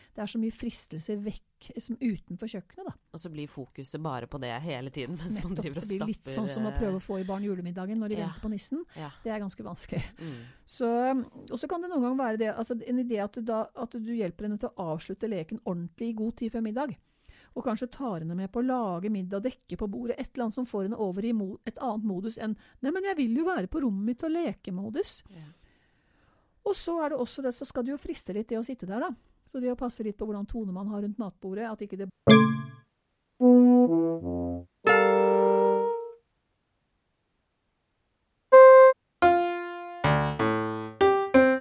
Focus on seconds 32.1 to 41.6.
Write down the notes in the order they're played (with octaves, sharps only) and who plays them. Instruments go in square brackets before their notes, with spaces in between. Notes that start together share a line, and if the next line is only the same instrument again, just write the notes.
[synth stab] A#2 C#3 A3 C6 D6 G#6
[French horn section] B3
E3
F2
[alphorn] G3 [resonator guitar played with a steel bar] A4 F5 [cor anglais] A#4
[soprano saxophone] C5
[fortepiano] F4
D2
A2
G4
C4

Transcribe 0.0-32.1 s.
det er så mye fristelser vekk som utenfor kjøkkenet. da. Og så blir fokuset bare på det hele tiden, mens man driver og Det blir litt sånn som å prøve å få i barn julemiddagen når de Ja. venter på nissen. eh, Ja. Det er ganske vanskelig. Mm. Så, og så kan det noen gang være det, altså en idé at du, da, at du hjelper henne til å avslutte leken ordentlig i god tid før middag. Og kanskje tar henne med på å lage middag, dekke på bordet, et eller annet som får henne over i et annet modus enn 'nei, men jeg vil jo være på rommet mitt og leke'-modus. Ja. Og så er det også det, så skal det jo friste litt det å sitte der, da. Så det å passe litt på hvordan tone man har rundt matbordet, at ikke det